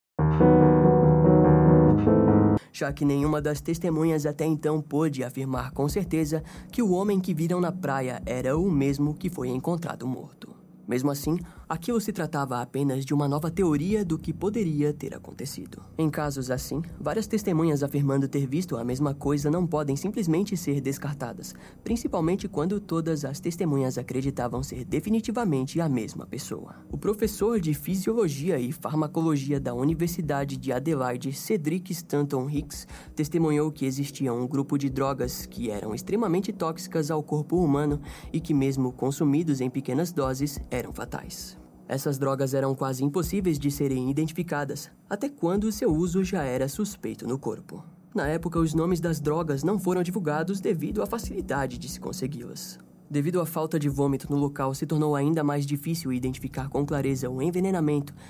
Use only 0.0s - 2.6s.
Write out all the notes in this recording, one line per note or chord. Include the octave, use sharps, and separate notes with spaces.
D#2
D#3 F#3 B3
D#2
D#3 F#3 B3
D#2
D#3 F#3 B3
D#2
D#3 F#3 B3
G#2
E3 A3 C4
G#2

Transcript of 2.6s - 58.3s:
já que nenhuma das testemunhas até então pôde afirmar com certeza que o homem que viram na praia era o mesmo que foi encontrado morto. Mesmo assim, aquilo se tratava apenas de uma nova teoria do que poderia ter acontecido. Em casos assim, várias testemunhas afirmando ter visto a mesma coisa não podem simplesmente ser descartadas, principalmente quando todas as testemunhas acreditavam ser definitivamente a mesma pessoa. O professor de Fisiologia e Farmacologia da Universidade de Adelaide, Cedric Stanton Hicks, testemunhou que existia um grupo de drogas que eram extremamente tóxicas ao corpo humano e que, mesmo consumidos em pequenas doses, eram fatais. Essas drogas eram quase impossíveis de serem identificadas, até quando seu uso já era suspeito no corpo. Na época, os nomes das drogas não foram divulgados devido à facilidade de se consegui-las. Devido à falta de vômito no local, se tornou ainda mais difícil identificar com clareza o envenenamento,